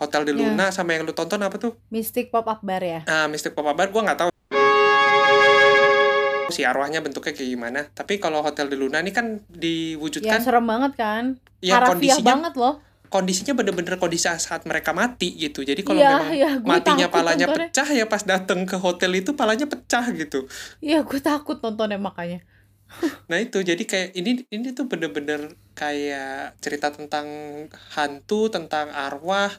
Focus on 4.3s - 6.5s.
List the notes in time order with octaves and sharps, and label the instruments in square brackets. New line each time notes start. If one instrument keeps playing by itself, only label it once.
[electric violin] G#4 C#5